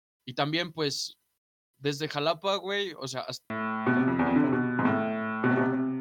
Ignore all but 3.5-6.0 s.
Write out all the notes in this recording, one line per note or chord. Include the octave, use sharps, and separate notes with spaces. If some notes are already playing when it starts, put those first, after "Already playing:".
Already playing: A2
B2
C3
F2
E2
F2
D3
C3
B2
G#2
A2
B2
C3
B2
C3
C3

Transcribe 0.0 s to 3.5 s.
Y también, pues, desde Jalapa, güey, o sea, hasta